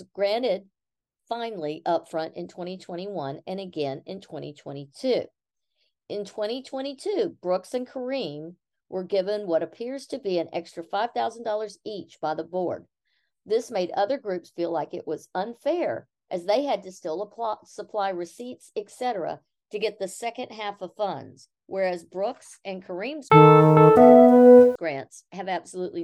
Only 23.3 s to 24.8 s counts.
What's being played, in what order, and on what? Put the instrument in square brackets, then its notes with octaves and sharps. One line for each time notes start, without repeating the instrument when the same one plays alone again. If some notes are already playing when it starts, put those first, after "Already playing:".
[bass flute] D#3 [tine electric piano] A4
[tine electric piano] A4
[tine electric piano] B3 [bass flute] E5
[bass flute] B4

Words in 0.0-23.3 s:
granted finally up front in 2021 and again in 2022. In 2022, Brooks and Karriem were given what appears to be an extra $5,000 each by the board. This made other groups feel like it was unfair as they had to still apply, supply receipts, etc., to get the second half of funds, whereas Brooks and Karriem's